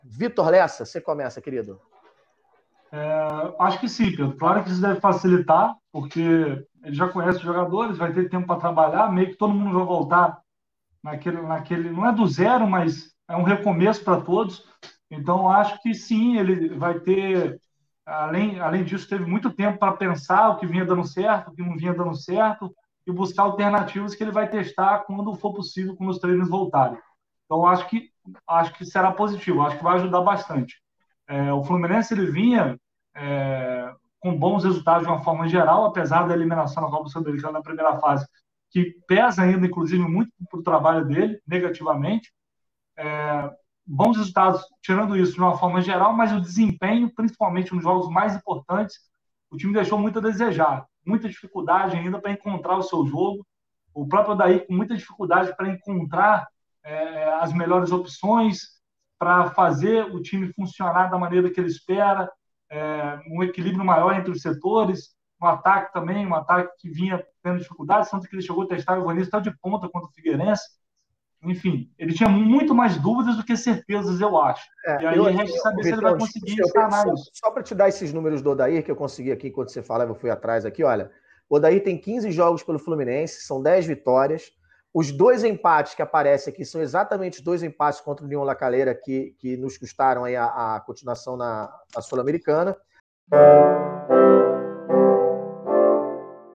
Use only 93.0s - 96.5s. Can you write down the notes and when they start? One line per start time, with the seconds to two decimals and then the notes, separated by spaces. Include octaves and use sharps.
93.30 F#2 D3 F3
94.09 C3 E3 G3 C4
94.87 C3 E3 G3 C4
95.65 C3 F3 A3 D4 F4